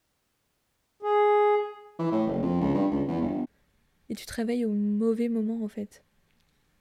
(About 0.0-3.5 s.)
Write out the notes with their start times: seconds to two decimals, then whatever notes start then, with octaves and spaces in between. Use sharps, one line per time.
1.03 G#4
1.99 E3
2.12 A2
2.27 F#1
2.42 F2
2.61 C#2
2.74 G2
2.92 C#2
3.08 E2
3.22 G1